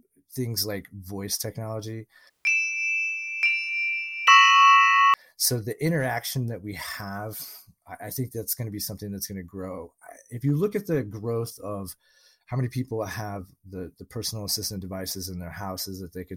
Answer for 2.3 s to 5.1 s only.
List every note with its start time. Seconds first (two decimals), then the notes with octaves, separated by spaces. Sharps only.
2.45 D7 E7
3.43 D7 F7
4.27 C#6 E6 A#6 B6 E7 F#7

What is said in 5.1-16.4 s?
So the interaction that we have, I think that's going to be something that's going to grow. If you look at the growth of how many people have the the personal assistant devices in their houses that they can